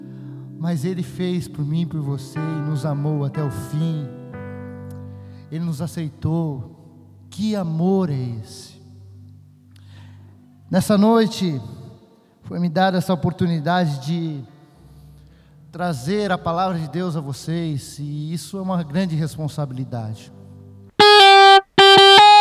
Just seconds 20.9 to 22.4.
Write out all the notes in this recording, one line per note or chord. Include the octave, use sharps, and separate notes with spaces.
G#4
G4
G4
G4
G#4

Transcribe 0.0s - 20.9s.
Mas Ele fez por mim e por você e nos amou até o fim. Ele nos aceitou. Que amor é esse? Nessa noite, foi me dada essa oportunidade de trazer a palavra de Deus a vocês, e isso é uma grande responsabilidade.